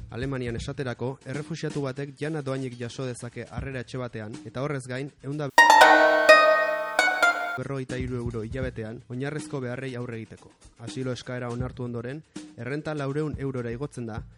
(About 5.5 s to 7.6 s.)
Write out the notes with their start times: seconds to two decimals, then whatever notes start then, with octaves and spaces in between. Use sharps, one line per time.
5.58 A#5
5.70 A5
5.81 D#3 A3 F#5
6.29 D#5
6.99 F#5
7.22 F5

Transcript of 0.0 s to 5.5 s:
Alemanian esaterako, errefusiatu batek jana doainik jaso dezake harrera etxe batean, eta horrez gain, eunda